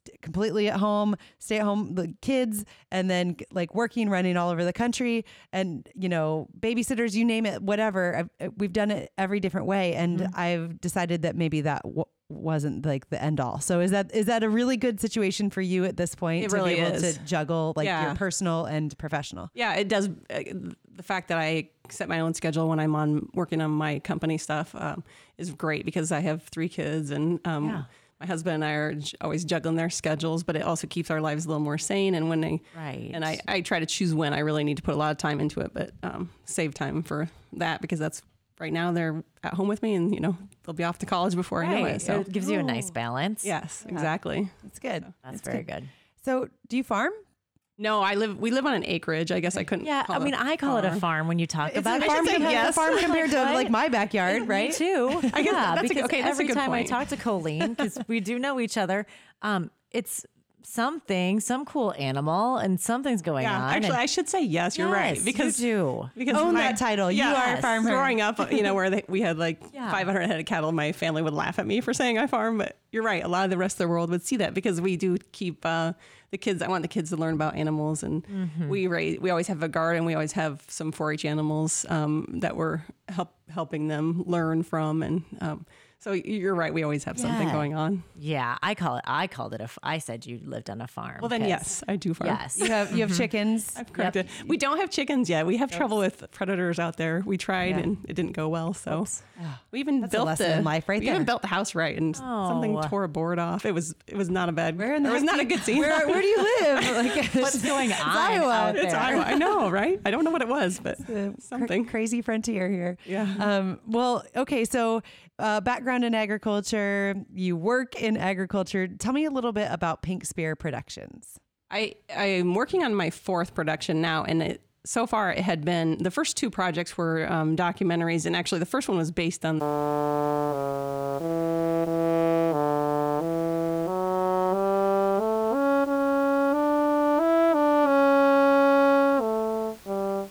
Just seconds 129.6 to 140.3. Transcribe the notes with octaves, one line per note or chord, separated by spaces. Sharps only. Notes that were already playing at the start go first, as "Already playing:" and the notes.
Already playing: D3
C#3
E3
E3
D3
E3
F#3
G3
A3
C#4
C#4
D4
E4
D4
C#4
A3
G3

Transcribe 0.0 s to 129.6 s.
completely at home, stay at home, the kids, and then like working, running all over the country, and you know, babysitters, you name it, whatever. I've, we've done it every different way, and Mm-hmm. I've decided that maybe that w- wasn't like the end all. So is that is that a really good situation for you at this point It to really be able is. to juggle like Yeah. your personal and professional? Yeah, it does. Uh, the fact that I set my own schedule when I'm on working on my company stuff um, is great because I have three kids and um, Yeah. my husband and I are j- always juggling their schedules, but it also keeps our lives a little more sane. And when they, Right. and I, I try to choose when I really need to put a lot of time into it, but um, save time for that because that's right now they're at home with me and, you know, they'll be off to college before I know it. So, it gives you a nice balance. yes, exactly. It's good. That's It's very good. So, do you farm? No, I live, we live on an acreage. I guess I couldn't. Yeah, call I mean, I call it a farm when you talk It's about a it. farm, compared, yes. a farm compared to like my backyard, right? Me too. I guess yeah, that's a- okay, that's a every good time point. I talk to Colleen, because we do know each other, um, it's something, some cool animal, and something's going Yeah, on. actually, and- I should say yes. You're right because you do. because Own that title. You are a farmer. Growing up, you know, where they, we had like Yeah. 500 head of cattle, my family would laugh at me for saying I farm. But you're right. A lot of the rest of the world would see that because we do keep uh, the kids. I want the kids to learn about animals, and Mm-hmm. we raise. We always have a garden. We always have some 4-H animals um, that we're help helping them learn from, and um, so you're right. We always have something going on. yeah, I call it. I called it a. f- I said you lived on a farm. Well, then yes, I do farm. yes. You have you have chickens. I've corrected. We don't have chickens yet. We have trouble with predators out there. We tried Yeah. and it didn't go well. So we even That's a built lesson the in life right we there. even built the house right and something tore a board off. It was it was not a bad. Where in the it was not do a good scene. Where, where do you live? Like, What's going on Iowa. out it's there? Iowa. I know, right? I don't know what it was, but Cra- something. crazy frontier here. Yeah. Um, well, okay. So, uh, background in agriculture. You work in agriculture. Tell me a little bit about Pink Spear Productions. I I'm working on my fourth production now, and it, so far it had been the first two projects were um, documentaries, and actually the first one was based on